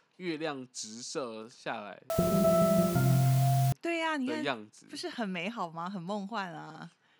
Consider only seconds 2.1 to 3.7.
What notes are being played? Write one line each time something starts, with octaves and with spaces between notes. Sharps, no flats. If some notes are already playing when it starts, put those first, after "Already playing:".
Already playing: E5
F3
G3
F3 E5
G3
F3
C3 F5